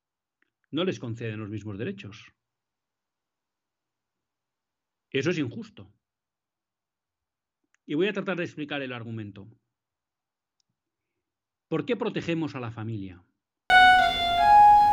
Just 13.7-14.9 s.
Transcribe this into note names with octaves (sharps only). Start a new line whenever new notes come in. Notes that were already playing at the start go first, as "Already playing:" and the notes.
Already playing: F#5
F5
G#5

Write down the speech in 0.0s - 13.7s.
no les conceden los mismos derechos? Eso es injusto. Y voy a tratar de explicar el argumento. ¿Por qué protegemos a la familia?